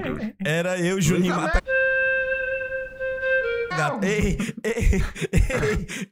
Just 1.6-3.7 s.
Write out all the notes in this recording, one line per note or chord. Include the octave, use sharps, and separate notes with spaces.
C5
C5
C5
A#4